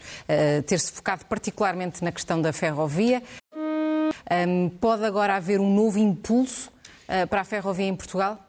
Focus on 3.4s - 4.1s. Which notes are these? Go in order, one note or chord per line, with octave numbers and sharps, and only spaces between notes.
D#4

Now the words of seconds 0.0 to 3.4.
uh, ter-se focado particularmente na questão da ferrovia,